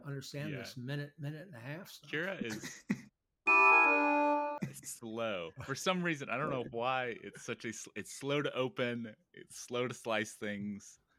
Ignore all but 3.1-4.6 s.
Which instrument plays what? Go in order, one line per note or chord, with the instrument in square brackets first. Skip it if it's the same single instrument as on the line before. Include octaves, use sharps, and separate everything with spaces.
[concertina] E4 G4 A5 [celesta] D#7
[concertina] A#4 G#5
D4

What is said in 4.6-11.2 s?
slow for some reason. I don't know why. It's such a. It's slow to open. It's slow to slice things.